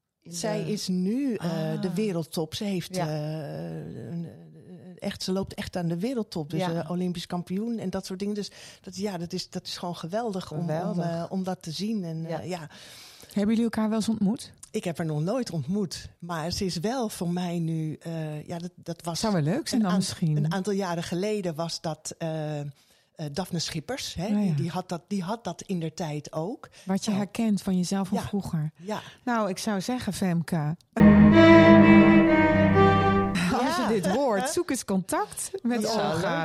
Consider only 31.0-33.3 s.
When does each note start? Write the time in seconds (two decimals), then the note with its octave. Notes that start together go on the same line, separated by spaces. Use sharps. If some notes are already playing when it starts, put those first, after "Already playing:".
Already playing: E2 D#3 G#3
31.31 G#2 D#3 G3 E4
31.79 E4
32.27 G2 E3 G3 D#4
32.74 G4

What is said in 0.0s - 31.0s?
Zij de- is nu eh, Ah. de wereldtop. Ze heeft Ja. eh, een- echt, ze loopt echt aan de wereldtop. Dus Ja. eh, Olympisch kampioen en dat soort dingen. Dus dat, ja, dat is, dat is gewoon geweldig, om, om, eh, dat te zien. En Ja. ja. ja, Hebben jullie elkaar wel eens ontmoet? Ik heb haar nog nooit ontmoet. Maar ze is wel voor mij nu. eh, ja, dat, dat was. Zou wel leuk zijn dan misschien. Een aantal jaren geleden was dat. eh eh, Daphne Schippers, hè? Oh ja. die, die, had dat, die had dat in der tijd ook. Wat je Nou, herkent van jezelf van Ja. vroeger. Ja, Nou, ik zou zeggen, Femke,